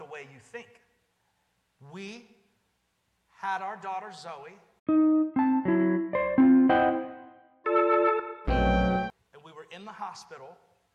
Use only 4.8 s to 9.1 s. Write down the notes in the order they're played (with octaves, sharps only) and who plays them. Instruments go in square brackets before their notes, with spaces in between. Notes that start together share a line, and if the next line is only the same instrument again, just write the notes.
[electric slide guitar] D#4
C4 A5
F#3 E4
C5 D5
C4 D#4 F4
E4 C5 D#5 F#5 G5
[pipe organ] F4 D5 [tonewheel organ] A4
[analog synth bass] A#1 [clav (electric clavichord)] F#2 B2 C4 [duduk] F#3 [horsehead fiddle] A3 G5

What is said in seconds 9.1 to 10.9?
and we were in the hospital,